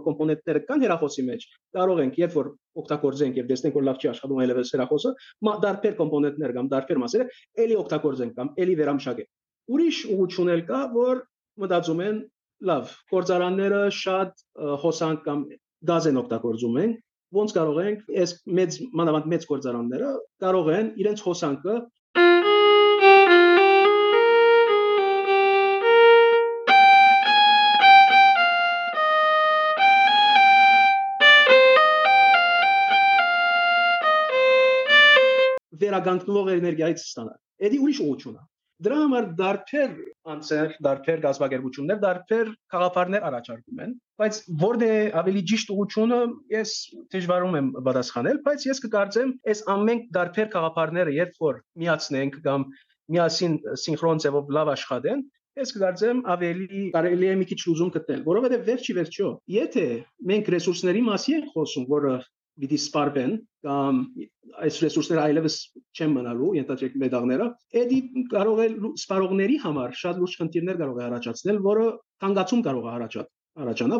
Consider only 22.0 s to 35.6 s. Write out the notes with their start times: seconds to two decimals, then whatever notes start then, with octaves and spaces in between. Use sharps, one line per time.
22.15 F4
22.44 G#4
23.00 G4
23.28 F4
23.57 G4
23.85 G#4
24.13 A#4
24.69 G#4
24.98 G4
25.26 G4
25.83 A#4
26.67 G5
27.24 G#5
27.81 G5
28.09 G5
28.37 F5
28.94 D#5
29.79 G5
30.07 G#5
30.36 G5
31.20 D5
31.48 C5
31.76 D#5
32.05 G5
32.34 F5
32.62 G5
32.90 G5
33.18 F5
34.03 D#5
34.31 C5
34.88 D5
35.16 C5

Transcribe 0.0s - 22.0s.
կոմպոնենտները կան հերախոսի մեջ, կարող ենք երբ որ օգտագործենք եւ տեսնենք որ լավ չի աշխատում այլևս հերախոսը, դարբեր կոմպոնենտներ կամ դարբեր մասերը ելի օգտագործենք կամ ելի վերամշակենք։ Ուրիշ ուղղություն էլ կա, որ մտածում են լավ, գործարանները շատ հոսանք կամ գազ են օգտագործում են, ոնց կարող ենք այս մեծ մանավանդ մեծ գործարանները կարող են իրենց հոսանքը